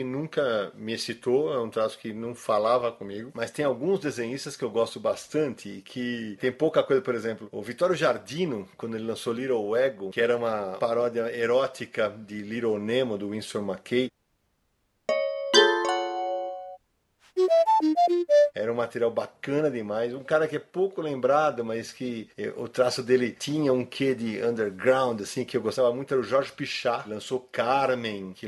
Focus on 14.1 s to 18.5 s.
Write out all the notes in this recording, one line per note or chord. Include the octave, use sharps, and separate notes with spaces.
C#5 D#5
F4 G#4 A4 B5 C6 G6 A6
C#5 F#5
F#4
E5
A5
D#4
F5
F4
D5